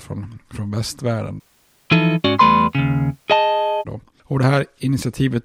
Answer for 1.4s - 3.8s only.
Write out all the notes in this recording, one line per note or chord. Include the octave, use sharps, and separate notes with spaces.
E3 F3 D#4 E4 A4
G#2 C#4 F#4 D5
E2 G3 A3 B4 B5 C6
D#2 C#3
G#4 D#5 A5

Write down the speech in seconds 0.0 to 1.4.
från, från västvärlden